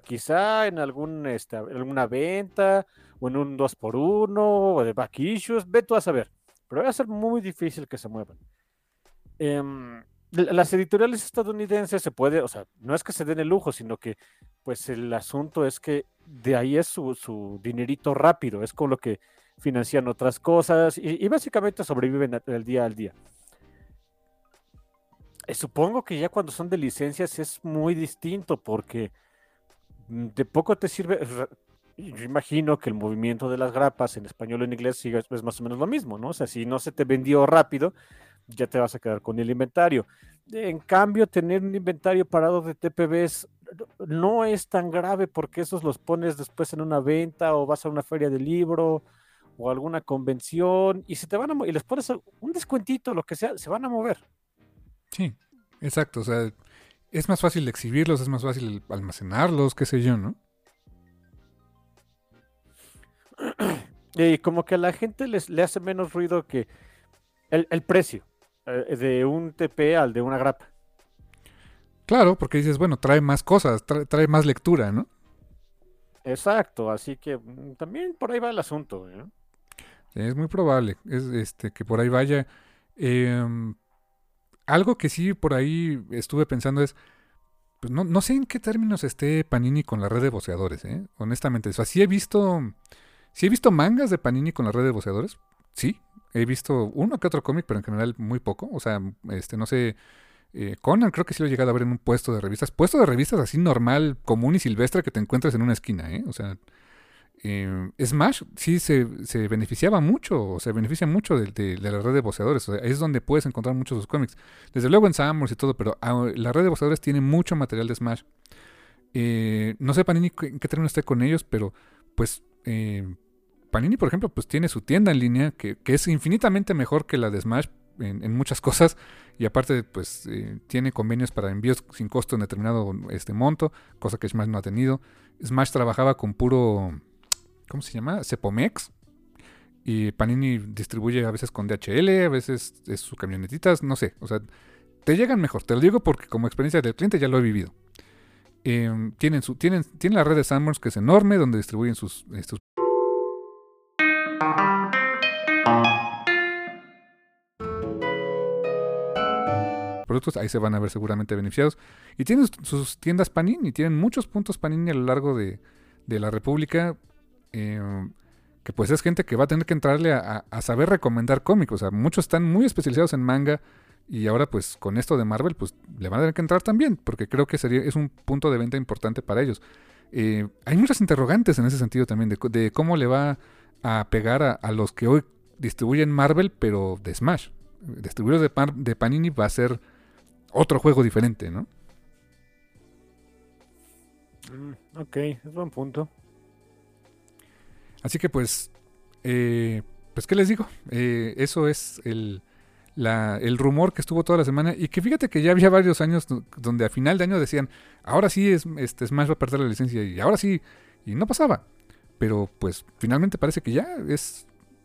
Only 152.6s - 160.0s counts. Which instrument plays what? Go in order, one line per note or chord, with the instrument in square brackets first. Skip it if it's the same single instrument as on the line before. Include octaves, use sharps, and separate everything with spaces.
[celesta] F4 F#4 G#4 B4 A5 C6
[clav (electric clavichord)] D#4
D#3
G3
C4
D#5
D#4
A#2
G#5
F4
[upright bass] D1 F2 [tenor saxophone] A3
[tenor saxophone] C#3 [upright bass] F3 E4
[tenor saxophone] C#3 [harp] B4
[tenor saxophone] C#3 [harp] D#5
[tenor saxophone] G#3 [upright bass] A3 C#4 [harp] F#5 E6 D7
[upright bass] G#2 [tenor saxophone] D4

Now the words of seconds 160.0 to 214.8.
productos, ahí se van a ver seguramente beneficiados. Y tienen sus tiendas Panini, tienen muchos puntos Panini a lo largo de, la República, em, que pues es gente que va a tener que entrarle a, saber recomendar cómics. O sea, muchos están muy especializados en manga y ahora pues con esto de Marvel pues le van a tener que entrar también, porque creo que sería, es un punto de venta importante para ellos. Eh, hay muchas interrogantes en ese sentido también de, cómo le va a pegar a los que hoy distribuyen Marvel, pero de Smash. Distribuidores de, de Panini va a ser otro juego diferente, ¿no? Mm, ok, es buen punto. Así que pues, eh, pues ¿qué les digo? Eh, eso es el, el rumor que estuvo toda la semana y que fíjate que ya había varios años donde a final de año decían, ahora sí es, este, Smash va a perder la licencia y ahora sí, y no pasaba. Pero pues finalmente parece que ya es